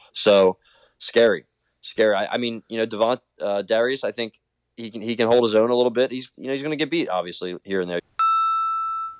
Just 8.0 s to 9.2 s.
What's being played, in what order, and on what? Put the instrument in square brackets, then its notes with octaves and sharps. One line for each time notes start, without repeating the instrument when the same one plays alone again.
[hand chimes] E6